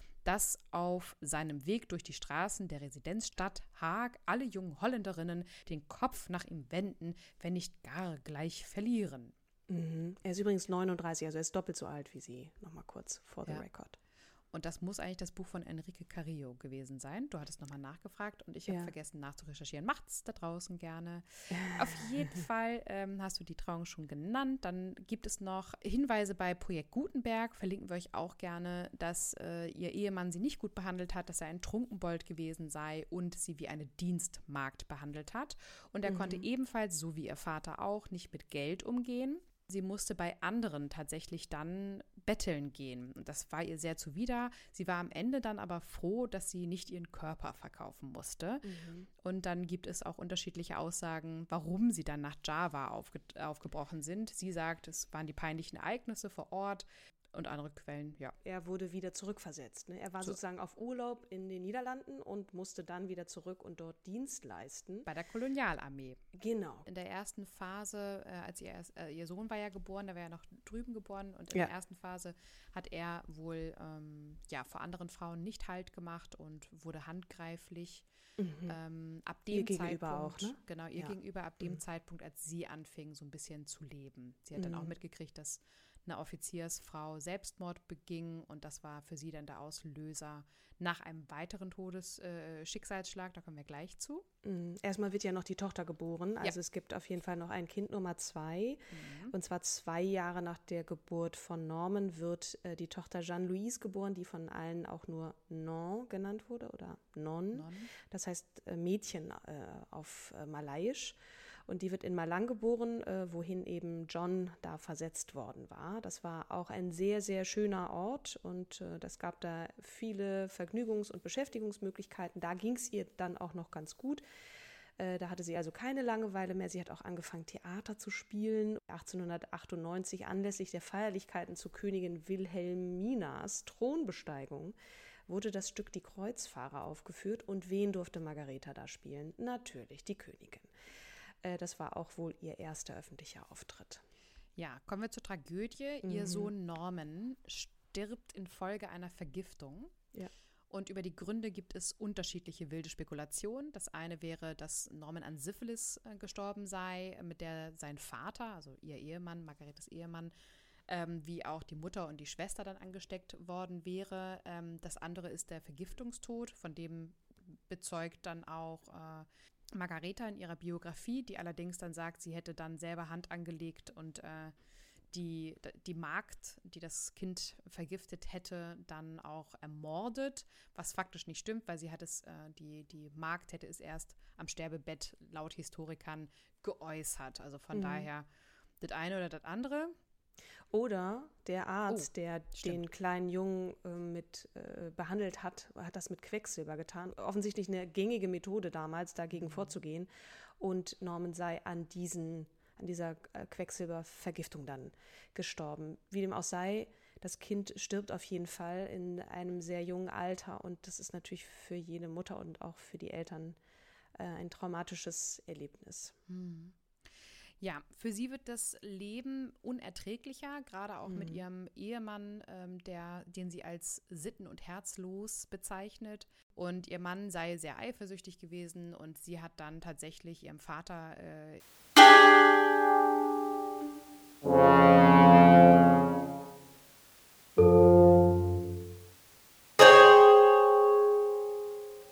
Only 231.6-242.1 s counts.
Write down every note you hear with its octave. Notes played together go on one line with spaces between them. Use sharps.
D4 G4 G#4
F2 C#3 F3
F#2 F3 A4
G#4 C5 C#5 G5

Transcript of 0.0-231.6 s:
dass auf seinem Weg durch die Straßen der Residenzstadt Haag alle jungen Holländerinnen den Kopf nach ihm wenden, wenn nicht gar gleich verlieren. Mhm. Er ist übrigens 39, also er ist doppelt so alt wie sie. Nochmal kurz for the Ja. record. Und das muss eigentlich das Buch von Enrique Carrillo gewesen sein. Du hattest nochmal nachgefragt und ich habe Ja. vergessen nachzurecherchieren. Macht's da draußen gerne. Auf jeden Fall ähm, hast du die Trauung schon genannt. Dann gibt es noch Hinweise bei Projekt Gutenberg. Verlinken wir euch auch gerne, dass äh, ihr Ehemann sie nicht gut behandelt hat, dass er ein Trunkenbold gewesen sei und sie wie eine Dienstmagd behandelt hat. Und er konnte ebenfalls, so wie ihr Vater auch, nicht mit Geld umgehen. Sie musste bei anderen tatsächlich dann betteln gehen. Und das war ihr sehr zuwider. Sie war am Ende dann aber froh, dass sie nicht ihren Körper verkaufen musste. Und dann gibt es auch unterschiedliche Aussagen, warum sie dann nach Java aufge aufgebrochen sind. Sie sagt, es waren die peinlichen Ereignisse vor Ort. Und andere Quellen, ja. Er wurde wieder zurückversetzt. Ne? Er war sozusagen auf Urlaub in den Niederlanden und musste dann wieder zurück und dort Dienst leisten. Bei der Kolonialarmee. Genau. In der ersten Phase, äh, als ihr, äh, ihr Sohn war ja geboren, der war ja noch drüben geboren und in Ja. der ersten Phase hat er wohl ähm, ja vor anderen Frauen nicht Halt gemacht und wurde handgreiflich. Ähm, ab dem Ihr gegenüber Zeitpunkt, auch, ne? genau, ihr Ja. gegenüber ab dem Zeitpunkt, als sie anfing, so ein bisschen zu leben. Sie hat dann auch mitgekriegt, dass eine Offiziersfrau Selbstmord beging und das war für sie dann der Auslöser nach einem weiteren Todesschicksalsschlag. Äh, da kommen wir gleich zu. Mm, Erstmal wird ja noch die Tochter geboren. Also es gibt auf jeden Fall noch ein Kind Nummer zwei. Und zwar zwei Jahre nach der Geburt von Norman wird äh, die Tochter Jeanne-Louise geboren, die von allen auch nur Non genannt wurde oder Non. Das heißt äh, Mädchen äh, auf äh, Malayisch. Und die wird in Malang geboren, äh, wohin eben John da versetzt worden war. Das war auch ein sehr, sehr schöner Ort und äh, das gab da viele Vergnügungs- und Beschäftigungsmöglichkeiten. Da ging es ihr dann auch noch ganz gut. Äh, Da hatte sie also keine Langeweile mehr. Sie hat auch angefangen, Theater zu spielen. 1898 anlässlich der Feierlichkeiten zu Königin Wilhelminas Thronbesteigung wurde das Stück Die Kreuzfahrer aufgeführt. Und wen durfte Margareta da spielen? Natürlich die Königin. Äh, Das war auch wohl ihr erster öffentlicher Auftritt. Ja, kommen wir zur Tragödie. Ihr Sohn Norman stirbt infolge einer Vergiftung. Ja. Und über die Gründe gibt es unterschiedliche wilde Spekulationen. Das eine wäre, dass Norman an Syphilis äh, gestorben sei, mit der sein Vater, also ihr Ehemann, Margaretes Ehemann, ähm, wie auch die Mutter und die Schwester dann angesteckt worden wäre. Ähm, das andere ist der Vergiftungstod, von dem bezeugt dann auch äh, Margareta in ihrer Biografie, die allerdings dann sagt, sie hätte dann selber Hand angelegt und äh, die, die Magd, die das Kind vergiftet hätte, dann auch ermordet, was faktisch nicht stimmt, weil sie hat es, äh, die, die Magd hätte es erst am Sterbebett laut Historikern geäußert. Also von daher das eine oder das andere. Oder der Arzt, Oh, der den kleinen Jungen äh, mit äh, behandelt hat, hat das mit Quecksilber getan. Offensichtlich eine gängige Methode damals, dagegen Mhm. vorzugehen. Und Norman sei an diesen an dieser äh, Quecksilbervergiftung dann gestorben. Wie dem auch sei, das Kind stirbt auf jeden Fall in einem sehr jungen Alter und das ist natürlich für jede Mutter und auch für die Eltern äh, ein traumatisches Erlebnis. Ja, für sie wird das Leben unerträglicher, gerade auch mit ihrem Ehemann, ähm, der, den sie als sitten- und herzlos bezeichnet. Und ihr Mann sei sehr eifersüchtig gewesen und sie hat dann tatsächlich ihrem Vater äh,